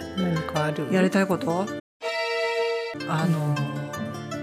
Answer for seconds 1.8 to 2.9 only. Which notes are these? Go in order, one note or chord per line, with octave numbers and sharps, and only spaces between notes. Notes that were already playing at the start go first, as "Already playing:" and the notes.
A#4 E5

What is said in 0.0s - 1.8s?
何かある、やりたいこと？